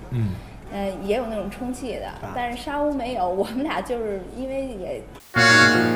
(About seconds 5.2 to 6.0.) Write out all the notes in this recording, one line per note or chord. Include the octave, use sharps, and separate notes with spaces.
A#2 F#4 C#5 F5
G#2
A#2
F3